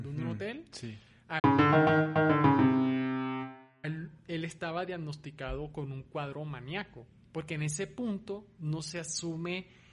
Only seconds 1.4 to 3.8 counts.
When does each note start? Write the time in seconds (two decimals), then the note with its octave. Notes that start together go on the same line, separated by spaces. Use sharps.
1.44 C#3
1.58 D3
1.73 D#3
1.87 D#3
2.16 D#3
2.29 D3
2.44 C#3
2.59 C3